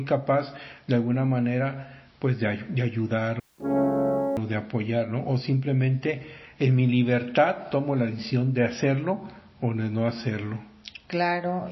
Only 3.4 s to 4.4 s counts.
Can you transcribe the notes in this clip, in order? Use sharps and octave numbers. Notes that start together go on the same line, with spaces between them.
C#2 C#3 F#3 A3 C#4
C#4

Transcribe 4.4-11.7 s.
o de apoyar, ¿no? O simplemente en mi libertad tomo la decisión de hacerlo o de no hacerlo. Claro,